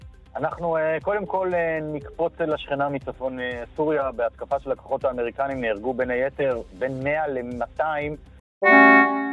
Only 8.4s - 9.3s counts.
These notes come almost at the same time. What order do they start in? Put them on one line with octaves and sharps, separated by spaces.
G3 F#4 A3 C#4